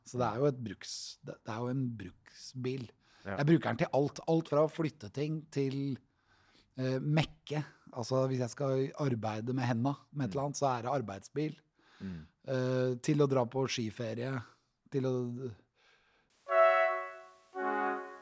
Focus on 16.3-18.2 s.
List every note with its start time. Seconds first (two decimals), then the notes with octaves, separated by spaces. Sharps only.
16.48 F#4 C#5 E5
17.55 G#3 C#4 F#4